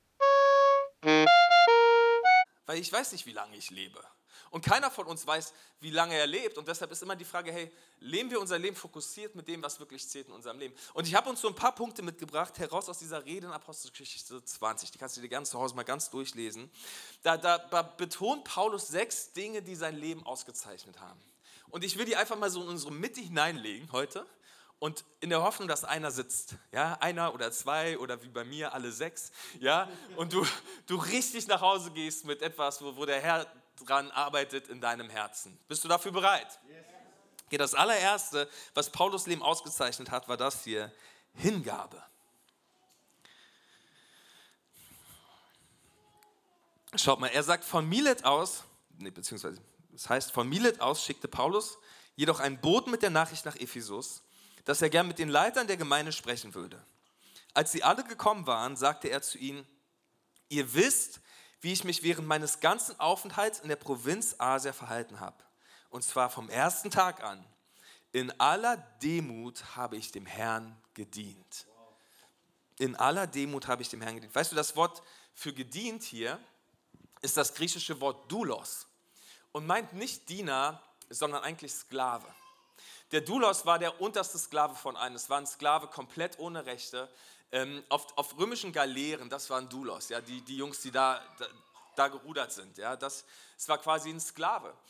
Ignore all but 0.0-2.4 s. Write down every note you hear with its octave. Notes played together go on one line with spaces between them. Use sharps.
C#5
D#3
F5
F5
A#4
F#5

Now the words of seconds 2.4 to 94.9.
weil ich weiß nicht, wie lange ich lebe. Und keiner von uns weiß, wie lange er lebt. Und deshalb ist immer die Frage, hey, leben wir unser Leben fokussiert mit dem, was wirklich zählt in unserem Leben? Und ich habe uns so ein paar Punkte mitgebracht, heraus aus dieser Rede in Apostelgeschichte 20. Die kannst du dir gerne zu Hause mal ganz durchlesen. Da, da, da betont Paulus sechs Dinge, die sein Leben ausgezeichnet haben. Und ich will die einfach mal so in unsere Mitte hineinlegen heute und in der Hoffnung, dass einer sitzt, ja, einer oder zwei oder wie bei mir alle sechs, ja, und du, du richtig nach Hause gehst mit etwas, wo, wo der Herr dran arbeitet in deinem Herzen. Bist du dafür bereit? Yes. Okay, das allererste, was Paulus Leben ausgezeichnet hat, war das hier, Hingabe. Schaut mal, er sagt von Milet aus, nee, beziehungsweise, das heißt, von Milet aus schickte Paulus jedoch einen Boten mit der Nachricht nach Ephesus, dass er gern mit den Leitern der Gemeinde sprechen würde. Als sie alle gekommen waren, sagte er zu ihnen, ihr wisst, wie ich mich während meines ganzen Aufenthalts in der Provinz Asia verhalten habe. Und zwar vom ersten Tag an. In aller Demut habe ich dem Herrn gedient. In aller Demut habe ich dem Herrn gedient. Weißt du, das Wort für gedient hier ist das griechische Wort doulos und meint nicht Diener, sondern eigentlich Sklave. Der Doulos war der unterste Sklave von einem. Es war ein Sklave komplett ohne Rechte. Ähm, auf, auf, römischen Galeeren, das waren Doulos, ja, die, die Jungs, die da, da, da gerudert sind. Ja, das, es war quasi ein Sklave.